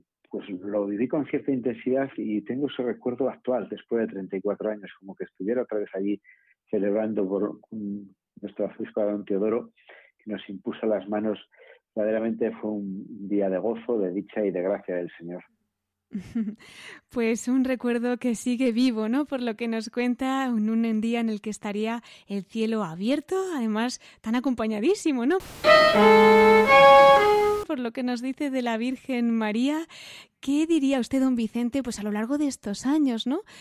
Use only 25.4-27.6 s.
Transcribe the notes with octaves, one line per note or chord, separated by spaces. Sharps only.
D#5 E5
G#3 A4
C#5 G#5
G#4